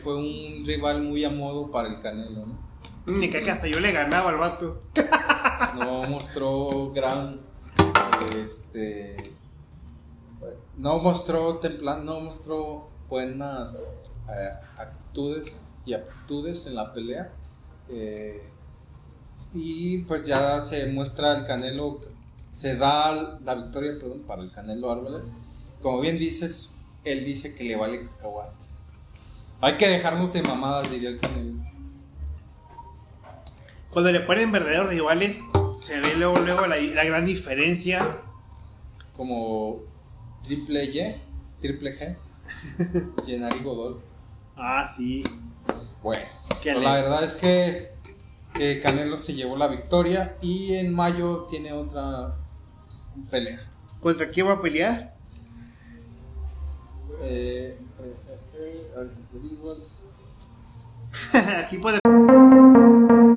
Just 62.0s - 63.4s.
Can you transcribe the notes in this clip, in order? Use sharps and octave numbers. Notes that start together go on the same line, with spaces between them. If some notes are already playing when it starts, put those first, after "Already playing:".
A#3
C4
C4
A#3
A#3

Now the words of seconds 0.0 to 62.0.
fue un rival muy a modo para el Canelo, ¿no? Ni que hasta yo le ganaba al vato. No mostró gran. Este. No mostró templan, no mostró buenas eh, actitudes y aptitudes en la pelea. Eh, y pues ya se muestra el Canelo se da la victoria, perdón, para el Canelo Álvarez. Como bien dices, él dice que le vale cacahuate. Hay que dejarnos de mamadas, diría el Canelo. Cuando le ponen verdaderos rivales, se ve luego, luego la, gran diferencia. Como Triple Y, Triple G, y Godol. Ah, sí. Bueno, la verdad es que que Canelo se llevó la victoria y en mayo tiene otra pelea. ¿Contra quién va a pelear? Eh, eh, eh, ahorita te digo. Equipo de